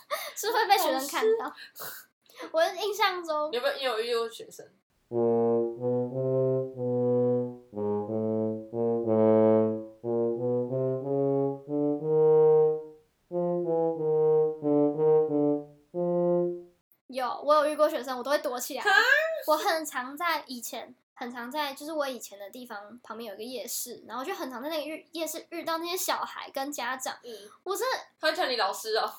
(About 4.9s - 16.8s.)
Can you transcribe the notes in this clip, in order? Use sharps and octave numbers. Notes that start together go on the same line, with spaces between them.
A#2
B2
C3
B2
G#2
A2
A#2
A2
A#2
B2
C3
C#3
D3
D#3
F3
E3
D#3
D3
D#3
D3
F3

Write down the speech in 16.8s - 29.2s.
有，我有遇过学生，我都会躲起来。我很常在以前，很常在，就是我以前的地方旁边有一个夜市，然后就很常在那个夜夜市遇到那些小孩跟家长。嗯，我真的他会叫你老师哦。